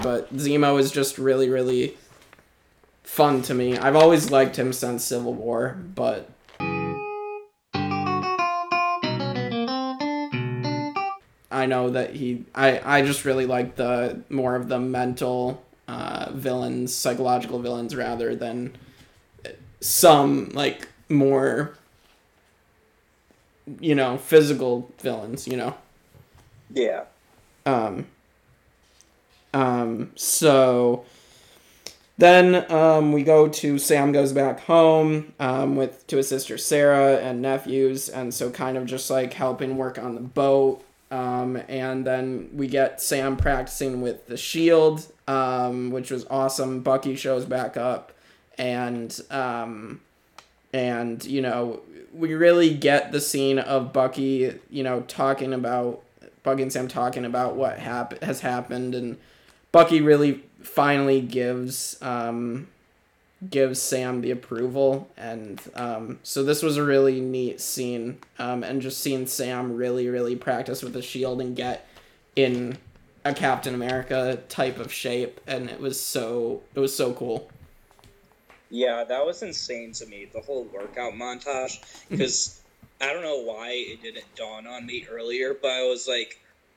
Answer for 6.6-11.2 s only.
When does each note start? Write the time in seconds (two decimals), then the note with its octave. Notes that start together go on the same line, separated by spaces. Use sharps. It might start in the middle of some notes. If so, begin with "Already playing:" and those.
Already playing: F#2 C#3 E3 G#4
7.74 G2 D3 G4
7.91 G4
8.06 F#4
8.23 F#4
8.39 F4
8.72 F4
9.03 C2 B2 D#4
9.20 C#4
9.36 B3
9.51 A#3
9.68 C4
10.00 D4
10.32 C#2 B2
10.64 D4
10.96 G4